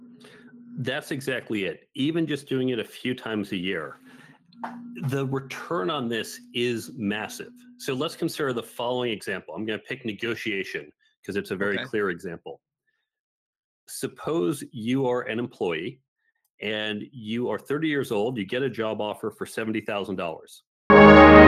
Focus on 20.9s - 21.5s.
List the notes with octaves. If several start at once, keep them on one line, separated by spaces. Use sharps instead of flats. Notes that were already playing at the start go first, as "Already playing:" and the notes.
Already playing: D#2 D#3 G#3 C#5
D#5